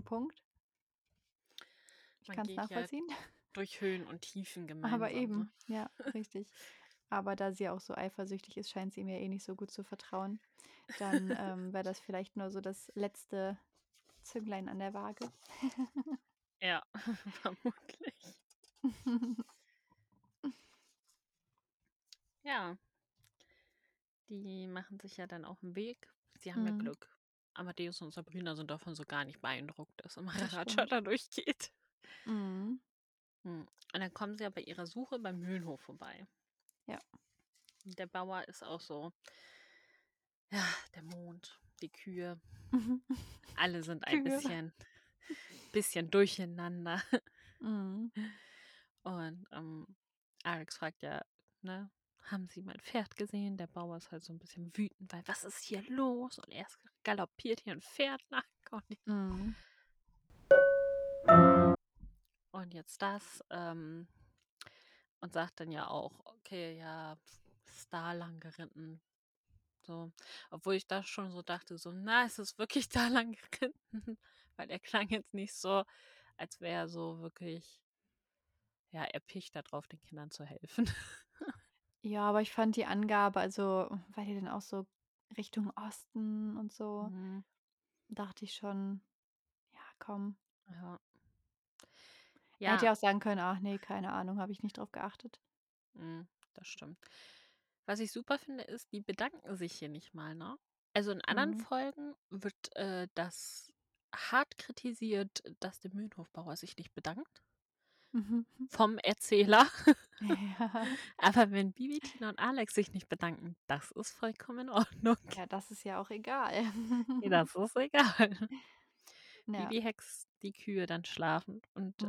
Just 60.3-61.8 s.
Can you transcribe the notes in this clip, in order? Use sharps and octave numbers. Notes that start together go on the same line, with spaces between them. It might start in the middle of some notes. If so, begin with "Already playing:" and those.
C#5
F#2 F3 E5 E6